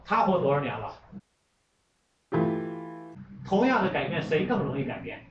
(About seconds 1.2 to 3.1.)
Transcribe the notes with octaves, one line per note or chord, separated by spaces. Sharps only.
E3 A3 F4 G4